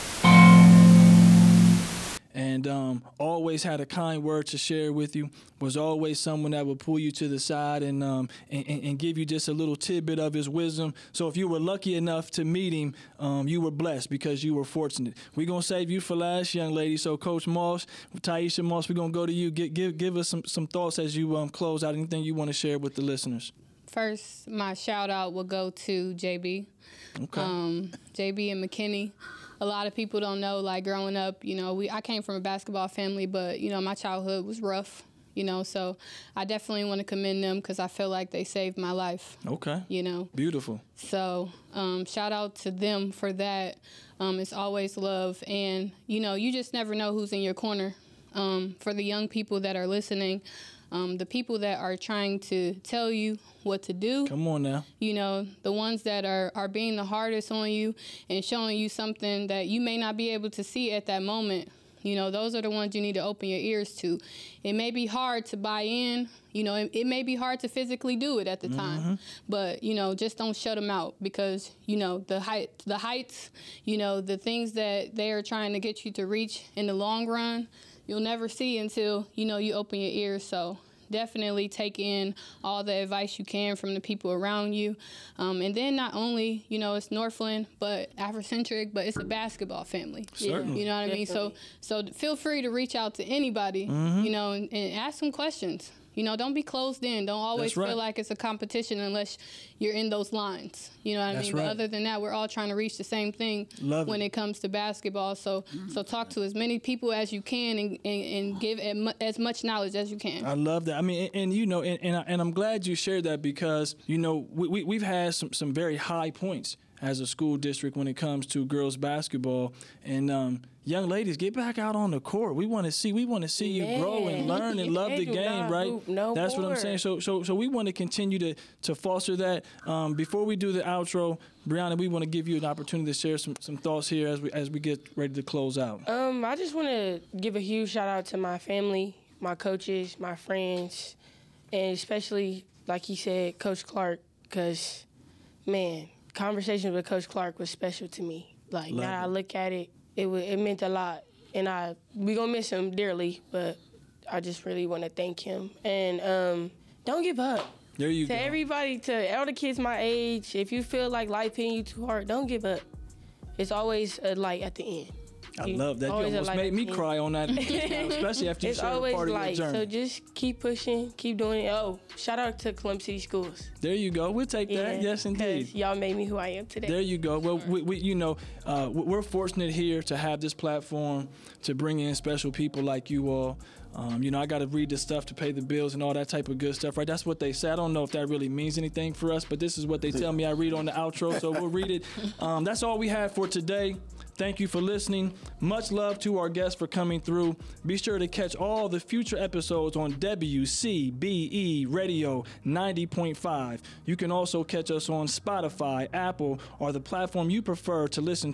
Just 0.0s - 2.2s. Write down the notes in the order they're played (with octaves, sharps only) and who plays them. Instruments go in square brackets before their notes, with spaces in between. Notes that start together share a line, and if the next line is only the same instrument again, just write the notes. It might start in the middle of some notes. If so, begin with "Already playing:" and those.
[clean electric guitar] A2 F3 C4 F#5 C6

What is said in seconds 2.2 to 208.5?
And um, always had a kind word to share with you. Was always someone that would pull you to the side and, um, and, and give you just a little tidbit of his wisdom. So if you were lucky enough to meet him, um, you were blessed because you were fortunate. We're gonna save you for last, young lady. So Coach Moss, Tyeasha Moss, we're gonna go to you. Give give, give us some, some thoughts as you um, close out. Anything you want to share with the listeners? First, my shout out will go to JB. Okay. um, JB and McKinney. A lot of people don't know, like growing up, you know, we I came from a basketball family, but you know, my childhood was rough, you know, so I definitely want to commend them because I feel like they saved my life, okay. you know. Beautiful. So um, shout out to them for that. Um, it's always love, and you know, you just never know who's in your corner. Um, for the young people that are listening, um, the people that are trying to tell you what to do, Come on now. you know the ones that are are being the hardest on you and showing you something that you may not be able to see at that moment you know those are the ones you need to open your ears to it may be hard to buy in you know it, it may be hard to physically do it at the time but you know just don't shut them out because you know the height the heights you know the things that they are trying to get you to reach in the long run you'll never see until you know you open your ears so definitely take in all the advice you can from the people around you. Um, and then not only, you know, it's Northland, but Africentric, but it's a basketball family. Certainly. You know what I mean? So so feel free to reach out to anybody, you know, and, and ask some questions. You know, don't be closed in. Don't always right. feel like it's a competition unless you're in those lines. You know what That's I mean? right. But other than that, we're all trying to reach the same thing Love when it. it. comes to basketball. So, so talk to as many people as you can and, and, and give as much knowledge as you can. I love that. I mean, and, and you know, and, and, I, and I'm glad you shared that because you know we, we we've had some some very high points as a school district when it comes to girls basketball and um, young ladies get back out on the court. We want to see we want to see you grow and learn and love the game, right? no That's what I'm saying. So so so we want to continue to to foster that. Um, before we do the outro, Brianna, we want to give you an opportunity to share some some thoughts here as we as we get ready to close out. Um, I just want to give a huge shout out to my family, my coaches, my friends, and especially, like he said, Coach Clark, because, man, conversations with Coach Clark was special to me. Like Love now I look at it, it wa it meant a lot, and I we gonna miss him dearly, but I just really want to thank him and um, don't give up. There you go. To go. everybody, to all the kids my age, if you feel like life hitting you too hard, don't give up. It's always a light at the end. I love that. You almost made me cry on that, especially after you It's shared always part of your journey. So just keep pushing, keep doing it. Oh, shout out to Columbus City Schools. There you go. We'll take that. Yes, indeed. Y'all made me who I am today. There you go. Well, we, we, you know, uh, we're fortunate here to have this platform to bring in special people like you all. Um, you know, I got to read this stuff to pay the bills and all that type of good stuff, right? That's what they say. I don't know if that really means anything for us, but this is what they tell me I read on the outro, so we'll read it. Um, that's all we have for today. Thank you for listening. Much love to our guests for coming through. Be sure to catch all the future episodes on WCBE Radio 90.5. You can also catch us on Spotify, Apple, or the platform you prefer to listen